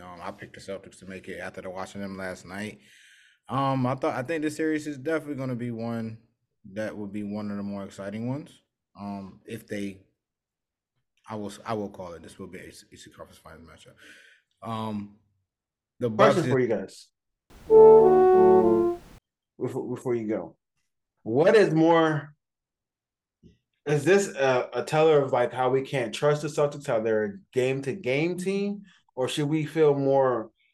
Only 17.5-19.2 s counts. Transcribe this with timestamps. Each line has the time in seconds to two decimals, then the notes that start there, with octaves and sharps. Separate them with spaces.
17.69 D#2 D#3 A#3 A4
18.01 F#4
18.32 A2 F#3 A3
18.63 F4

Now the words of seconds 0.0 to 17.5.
Um, I picked the Celtics to make it after the watching them last night. Um, I thought I think this series is definitely going to be one that would be one of the more exciting ones. Um, if they, I will I will call it. This will be a Eastern Conference Finals matchup. Um, the Bucks Question for you guys